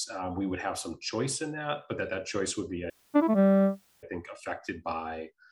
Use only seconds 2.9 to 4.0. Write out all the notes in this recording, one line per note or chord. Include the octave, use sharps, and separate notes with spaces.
D4
E4
A3
G3